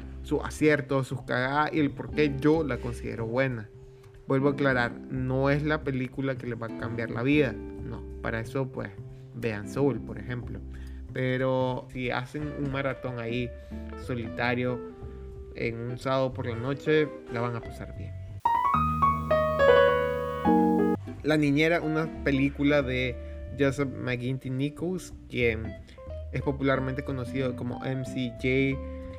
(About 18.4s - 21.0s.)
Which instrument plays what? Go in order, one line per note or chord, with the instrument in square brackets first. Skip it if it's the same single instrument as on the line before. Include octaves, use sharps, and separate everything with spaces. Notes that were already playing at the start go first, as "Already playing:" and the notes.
[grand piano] A#5
B5
C#6
[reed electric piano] D#2 D#3 A#3 [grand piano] D#6
[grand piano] C#6
D#5
C#5
B4
C#5
C#5
[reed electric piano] F#3 A#3 D#4 A#4 [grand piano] G#5
[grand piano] G#4